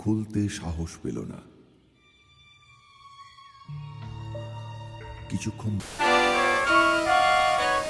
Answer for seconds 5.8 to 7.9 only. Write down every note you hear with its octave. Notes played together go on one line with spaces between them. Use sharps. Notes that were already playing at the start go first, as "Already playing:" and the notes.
B3 D4 F4 G4 D5
A4 C5 C#5
E4 D#5 C#6 F6
D5 F5 F#5 C#6
D#4 B4 C#5 D#5